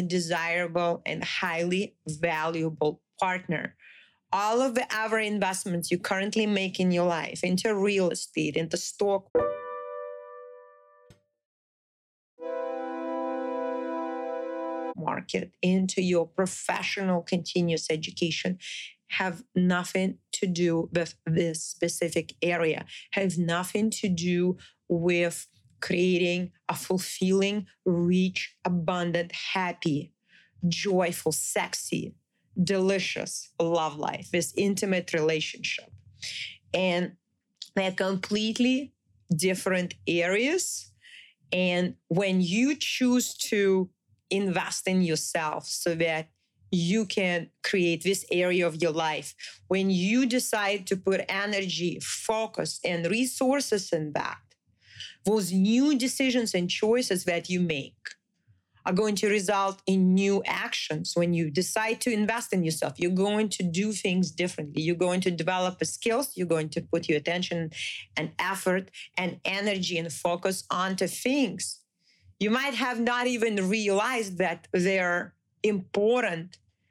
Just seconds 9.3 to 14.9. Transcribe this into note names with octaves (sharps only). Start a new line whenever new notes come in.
B4 D5
C4 E4 B4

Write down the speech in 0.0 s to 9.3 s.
desirable and highly valuable partner. All of the other investments you currently make in your life into real estate, into stock